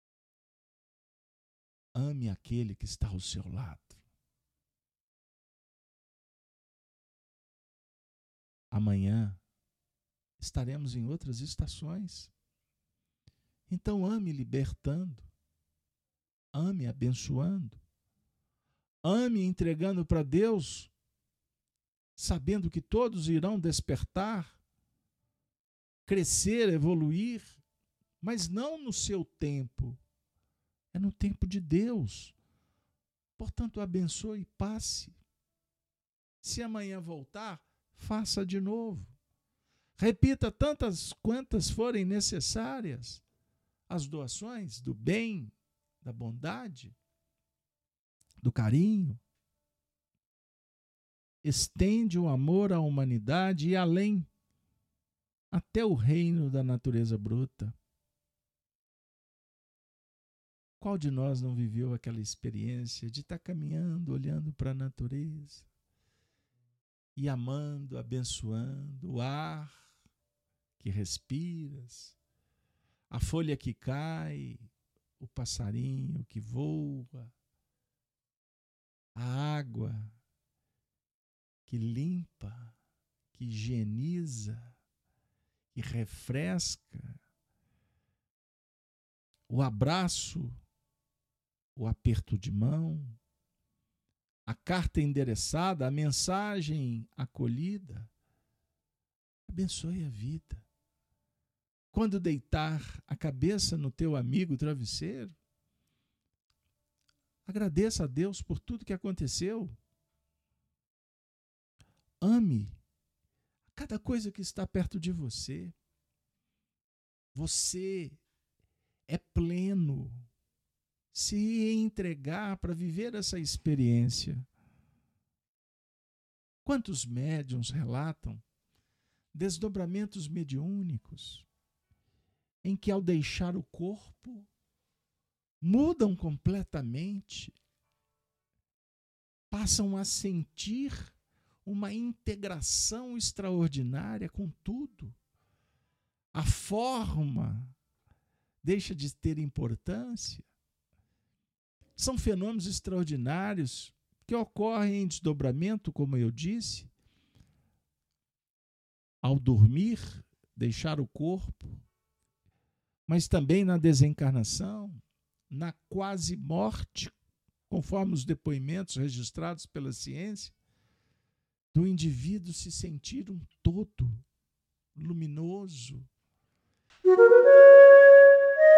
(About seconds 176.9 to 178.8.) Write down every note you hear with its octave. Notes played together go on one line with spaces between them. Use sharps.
F#4
A#4
B4
C#5
D#5